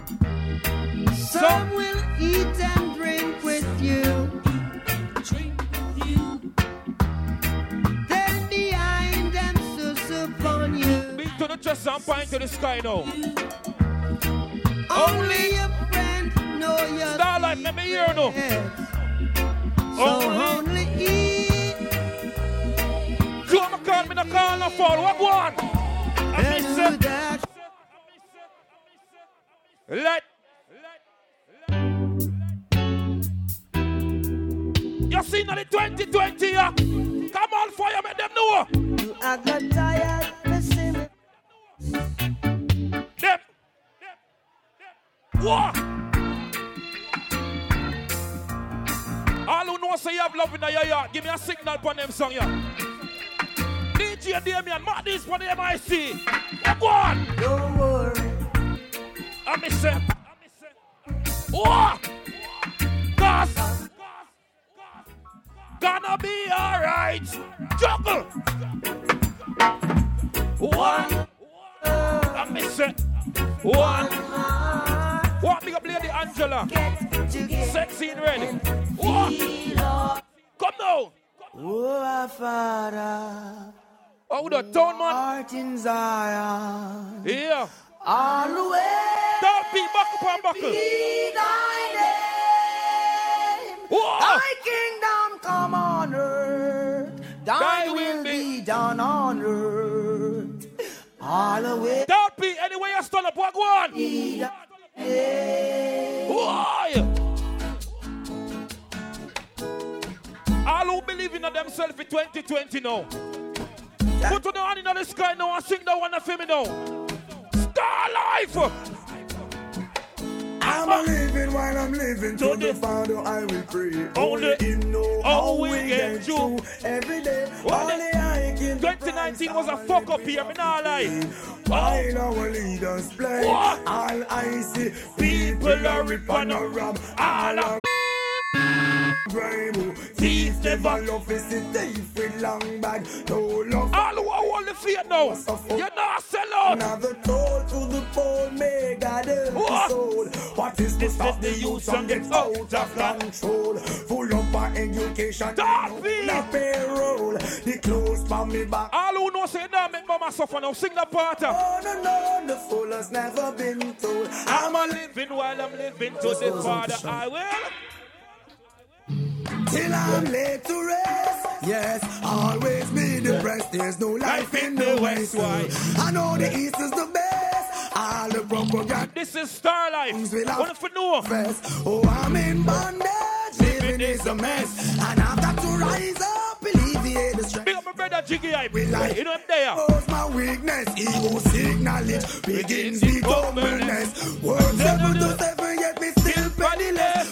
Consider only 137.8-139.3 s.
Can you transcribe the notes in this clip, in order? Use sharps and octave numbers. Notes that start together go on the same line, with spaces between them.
B4 C#6 A6 C7
D3 C#4 G#6